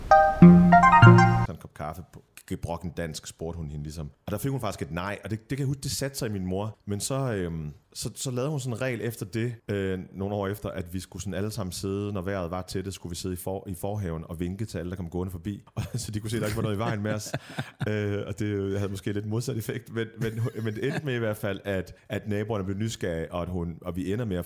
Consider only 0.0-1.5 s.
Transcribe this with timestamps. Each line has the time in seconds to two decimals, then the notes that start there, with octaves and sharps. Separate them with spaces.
0.11 D#5 G5
0.42 F2 F3
0.72 F5 A#5
0.83 G5 C6
0.92 A#5 D#6
1.02 A#2 C6 F6
1.07 F3
1.18 G5 C6